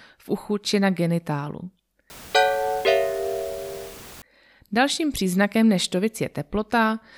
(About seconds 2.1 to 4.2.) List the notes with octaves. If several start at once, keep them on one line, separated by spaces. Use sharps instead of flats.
A4 C#5 F#5 A5 F#6 G6
G4 A#4 C#5 E5 F5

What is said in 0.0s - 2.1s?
v uchu či na genitálu.